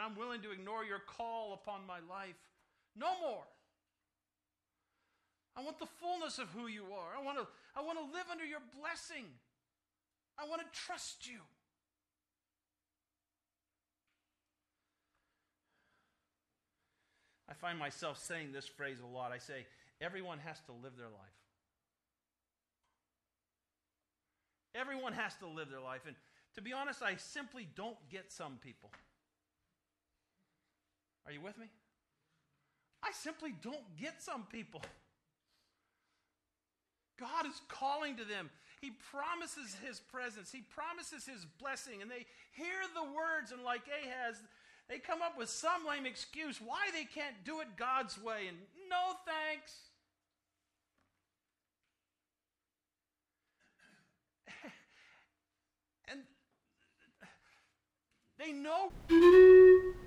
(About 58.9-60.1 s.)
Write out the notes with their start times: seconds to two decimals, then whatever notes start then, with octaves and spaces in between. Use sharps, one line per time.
59.09 E4
59.21 F4
59.31 F#4